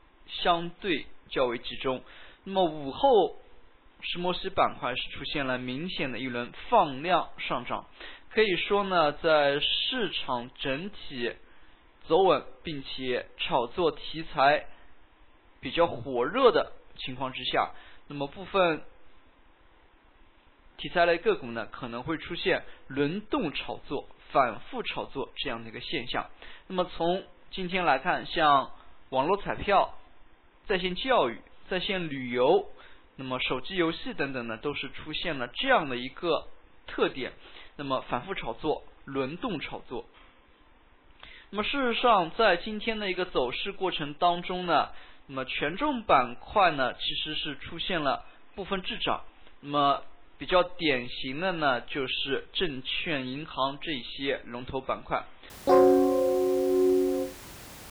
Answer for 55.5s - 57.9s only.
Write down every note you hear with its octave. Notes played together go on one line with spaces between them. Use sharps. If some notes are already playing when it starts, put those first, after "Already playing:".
C#4 F#4 C5